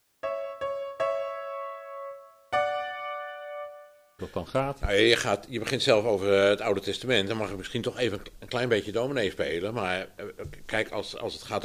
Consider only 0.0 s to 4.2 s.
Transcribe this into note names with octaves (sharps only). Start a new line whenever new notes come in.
C#5 E5
C#5
C#5 E5
D5 F#5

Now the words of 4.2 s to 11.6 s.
dat dan gaat. Nou, je, gaat, je begint zelf over het Oude Testament. Dan mag ik misschien toch even een klein beetje dominee spelen. Maar kijk, als, als het gaat